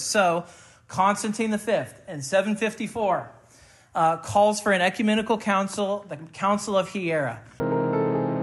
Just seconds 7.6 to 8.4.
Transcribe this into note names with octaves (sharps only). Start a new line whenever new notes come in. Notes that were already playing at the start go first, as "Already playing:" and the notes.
Already playing: C3 E3 G#3 C4 D#4 A#4
A#4
A4
G#4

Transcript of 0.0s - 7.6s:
So Constantine V in 754 uh, calls for an ecumenical council, the Council of Hiera.